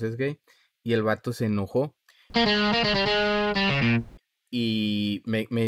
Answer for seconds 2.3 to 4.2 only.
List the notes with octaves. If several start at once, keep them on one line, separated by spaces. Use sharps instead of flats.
A#3
G#3
A#3
G#3
G3
G#3
G3
C#3
A#2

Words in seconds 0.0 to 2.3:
es gay, y el vato se enojó.